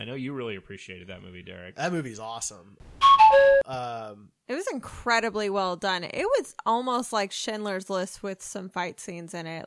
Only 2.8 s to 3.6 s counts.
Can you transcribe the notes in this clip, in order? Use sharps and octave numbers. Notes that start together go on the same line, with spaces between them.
C#6
A5
C#5